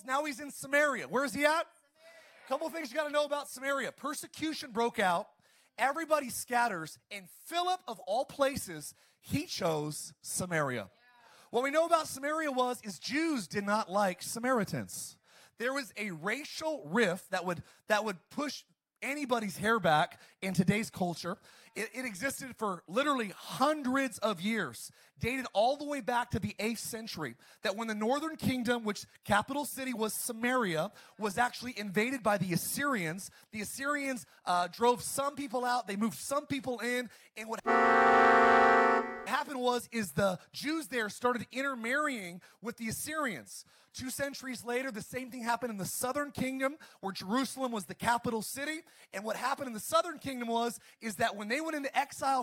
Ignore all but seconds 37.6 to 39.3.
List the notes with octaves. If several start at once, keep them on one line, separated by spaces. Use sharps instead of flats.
A#3 C4 F#4 G4 A4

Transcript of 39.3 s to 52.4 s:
happened was is the Jews there started intermarrying with the Assyrians. Two centuries later, the same thing happened in the southern kingdom, where Jerusalem was the capital city. And what happened in the southern kingdom was, is that when they went into exile